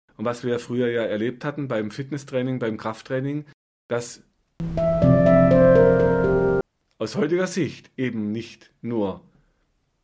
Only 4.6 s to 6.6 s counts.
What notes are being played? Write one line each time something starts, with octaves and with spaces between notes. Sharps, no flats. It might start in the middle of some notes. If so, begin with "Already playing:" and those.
Already playing: E3
E5
C3 F3 C4 D5
E5
C5
A#4
A#4
G4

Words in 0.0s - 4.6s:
Und was wir ja früher ja erlebt hatten beim Fitnesstraining, beim Krafttraining, dass